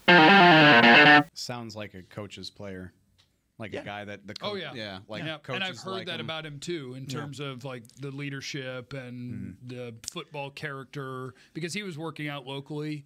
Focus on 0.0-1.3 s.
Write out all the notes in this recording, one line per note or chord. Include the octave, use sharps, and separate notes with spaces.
F3
D#3
G3
F3
D#3
D3
A#2
A#2
D3
D3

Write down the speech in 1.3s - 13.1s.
Sounds like a coach's player, like Yeah. a guy that the Oh coach, yeah, yeah, like and I've heard like that him. about him too, in terms of like the leadership and Mm-hmm. the football character, because he was working out locally.